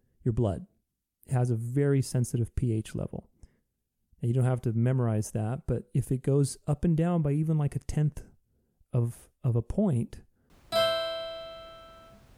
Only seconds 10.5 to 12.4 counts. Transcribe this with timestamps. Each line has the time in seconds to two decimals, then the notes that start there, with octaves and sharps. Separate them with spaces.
10.72 E4 C5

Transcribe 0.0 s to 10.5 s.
your blood has a very sensitive pH level. Now, you don't have to memorize that, but if it goes up and down by even like a tenth of of a point,